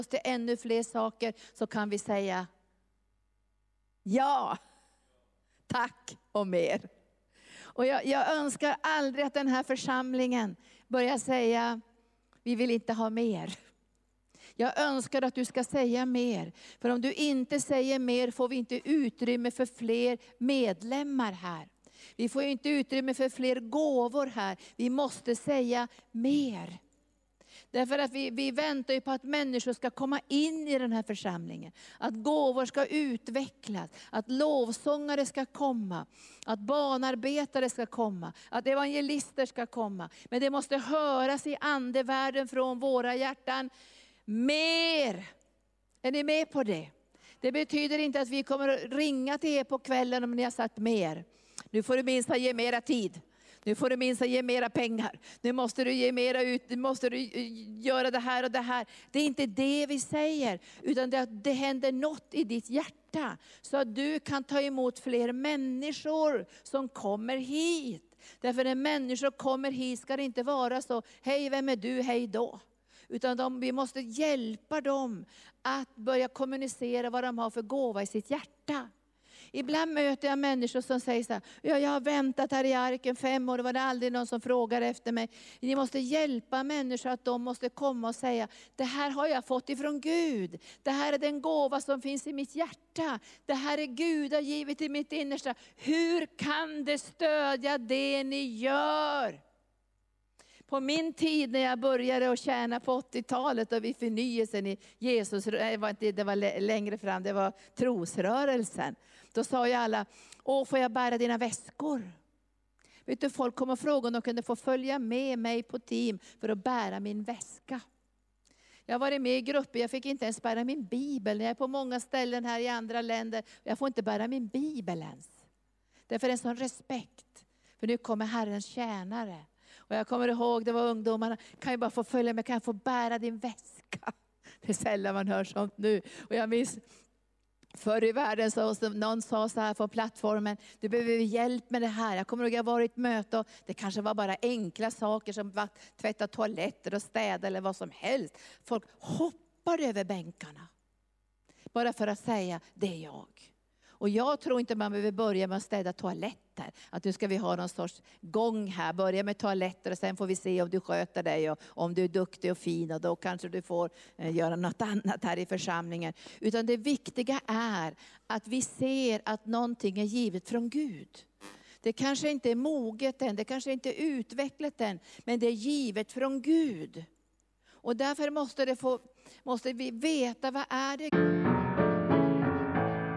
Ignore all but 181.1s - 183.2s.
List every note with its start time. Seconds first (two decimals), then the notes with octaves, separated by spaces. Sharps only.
181.12 G2 D3 F3 A3
181.44 F1 E2 B2 F#3
181.77 G#2 F3 A3 D4
182.09 C#3 E3 A3 C#4 E4
182.42 F#1 F2 C#3
182.75 A1 A2 E3